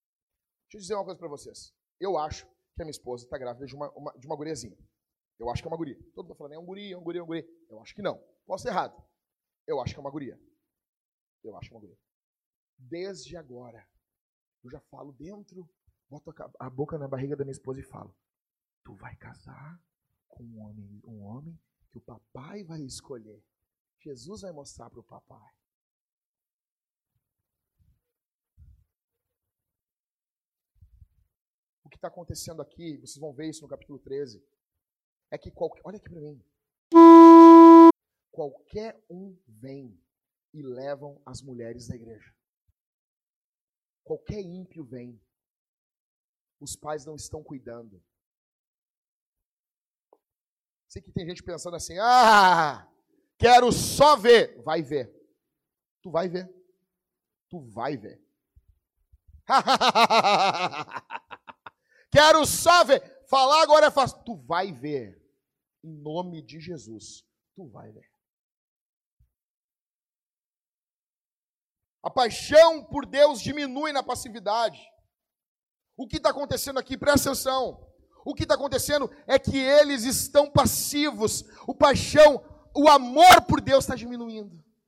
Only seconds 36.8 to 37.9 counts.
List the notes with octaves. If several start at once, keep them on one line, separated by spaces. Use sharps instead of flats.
E4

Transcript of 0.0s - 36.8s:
Deixa eu dizer uma coisa para vocês. Eu acho que a minha esposa está grávida de uma, uma, de uma guriazinha. Eu acho que é uma guria. Todo mundo falando, é um guri, é um guri, é um guri. Eu acho que não. Posso ser errado. Eu acho que é uma guria. Eu acho que é uma guria. Desde agora, eu já falo dentro, boto a boca na barriga da minha esposa e falo: Tu vai casar com um homem, um homem que o papai vai escolher. Jesus vai mostrar para o papai. O que está acontecendo aqui, vocês vão ver isso no capítulo 13, é que qualquer, olha aqui para mim,